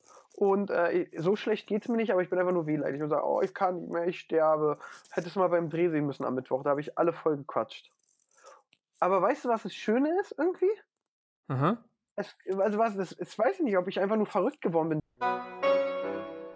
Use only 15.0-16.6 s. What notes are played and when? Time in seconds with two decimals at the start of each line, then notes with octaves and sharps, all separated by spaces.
15.20 B2 F#3 B3 B4
15.61 G2 F#3 C#4 C#5
16.03 G2 E3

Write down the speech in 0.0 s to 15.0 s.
Und äh, so schlecht geht es mir nicht, aber ich bin einfach nur wehleidig und sage, oh, ich kann nicht mehr, ich sterbe. Hättest du mal beim Dreh sehen müssen am Mittwoch, da habe ich alle voll gequatscht. Aber weißt du, was das Schöne ist irgendwie? Aha es, also was, das, ich weiß nicht, ob ich einfach nur verrückt geworden bin